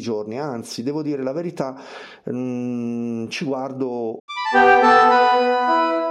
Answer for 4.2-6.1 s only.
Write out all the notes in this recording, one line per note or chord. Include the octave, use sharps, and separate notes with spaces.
D6
B5
A5
B3 G4 G5
B3 A4 A5
B3 B4 B5
B3
E4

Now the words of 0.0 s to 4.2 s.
i giorni, anzi devo dire la verità, mm, ci guardo